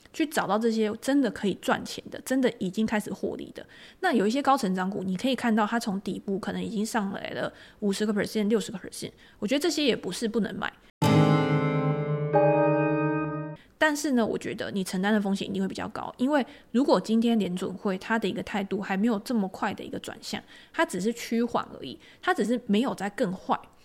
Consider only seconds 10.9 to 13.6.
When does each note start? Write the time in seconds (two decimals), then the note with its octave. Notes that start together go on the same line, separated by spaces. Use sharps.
11.02 D#2 D3 D#3 G#3 C4 A5
12.33 D#4 G#4 D5 G#5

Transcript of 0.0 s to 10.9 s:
去找到这些真的可以赚钱的，真的已经开始获利的。那有一些高成长股，你可以看到它从底部可能已经上来了五十个 percent、六十个 percent。我觉得这些也不是不能买，